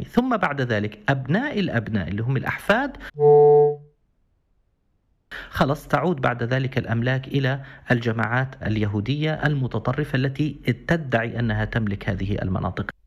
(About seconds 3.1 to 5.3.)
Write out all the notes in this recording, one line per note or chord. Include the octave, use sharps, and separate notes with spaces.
D3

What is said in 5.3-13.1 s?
خلص تعود بعد ذلك الأملاك إلى الجماعات اليهودية المتطرفة التي تدعي أنها تملك هذه المناطق.